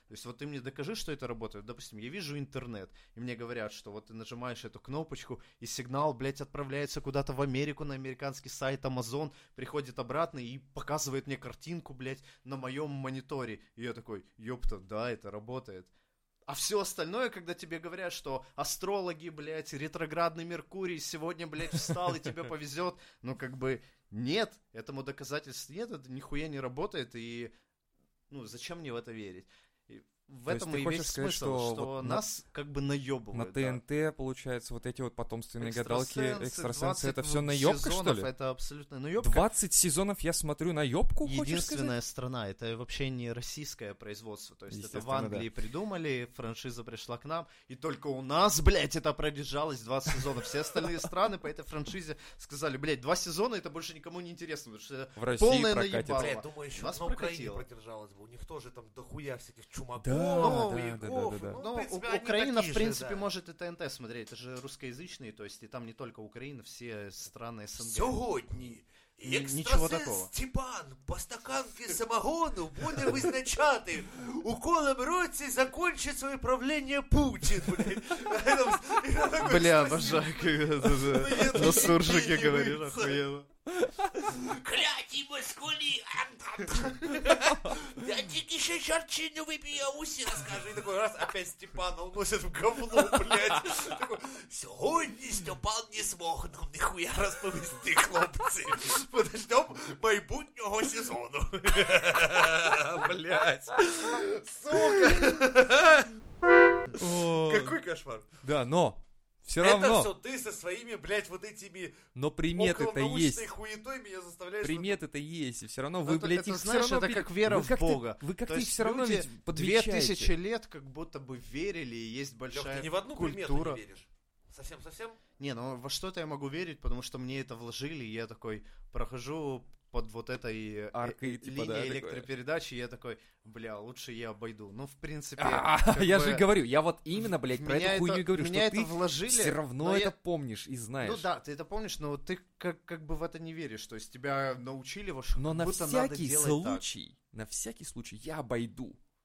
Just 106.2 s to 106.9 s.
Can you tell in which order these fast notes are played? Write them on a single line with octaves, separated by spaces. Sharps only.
F4 B4 G4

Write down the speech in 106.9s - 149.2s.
О, Какой кошмар. Да, но все Это равно, все ты со своими, блядь, вот этими но приметы-то есть. хуетой меня заставляешь... Приметы-то есть, и все равно Ну, вы, это- блядь, это, их все знаешь, равно... это как вера вы в как-то- Бога. Вы как-то То их все равно люди ведь Две тысячи лет как будто бы верили, и есть Лёх, большая ты ни в одну примету культура. не веришь. Совсем-совсем? Не, ну во что-то я могу верить, потому что мне это вложили, и я такой прохожу под вот этой э, Аркой, э, типа, линией да, такое. электропередачи, и я такой, бля, лучше я обойду. Ну, в принципе, А, Я же говорю, я вот именно, блядь, про эту хуйню говорю, что ты вложили, все равно но это помнишь и знаешь. Ну да, ты это помнишь, но ты как, как бы в это не веришь. То есть тебя научили, во что Но на всякий случай, на всякий случай я обойду.